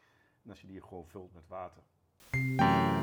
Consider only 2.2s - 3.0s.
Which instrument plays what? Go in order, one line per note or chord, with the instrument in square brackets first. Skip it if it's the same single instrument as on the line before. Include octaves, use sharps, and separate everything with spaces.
[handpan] C3 [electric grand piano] C7
[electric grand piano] F#2 G5 [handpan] E3 A3 C#4